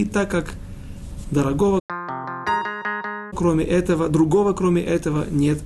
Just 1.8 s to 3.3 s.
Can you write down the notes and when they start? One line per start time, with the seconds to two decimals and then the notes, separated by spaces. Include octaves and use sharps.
1.90 F3
2.09 C3
2.27 F3
2.47 G#3 A#5
2.65 G#3
2.85 G#3
3.04 G#3